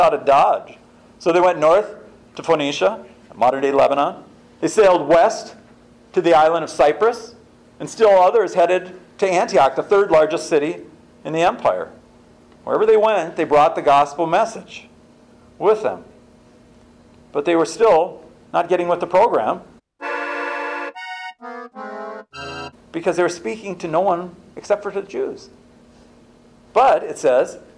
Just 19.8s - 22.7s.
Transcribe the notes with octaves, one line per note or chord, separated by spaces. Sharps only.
D4 F4 A#4 B4 C#5 A5
F#5 A#5
A#3 B3
G#3 A3 C4
E2 C#3 E6 F6 G6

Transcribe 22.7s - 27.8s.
because they were speaking to no one except for the Jews. But it says